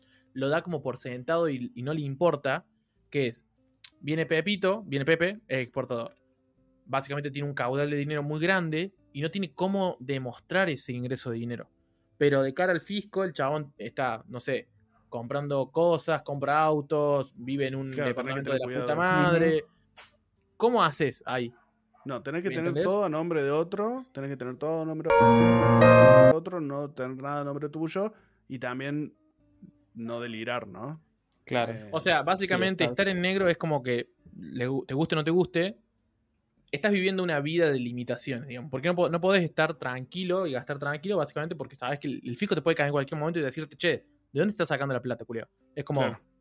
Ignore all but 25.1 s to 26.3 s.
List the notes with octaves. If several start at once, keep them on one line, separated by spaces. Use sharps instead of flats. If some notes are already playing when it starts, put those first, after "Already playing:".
Already playing: A#4 C#5
A#2
F3
A#2
F3 C5 D#5
C3